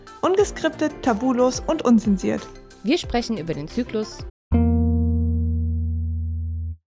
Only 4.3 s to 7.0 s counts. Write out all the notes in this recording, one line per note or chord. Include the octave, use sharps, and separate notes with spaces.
E2 A#3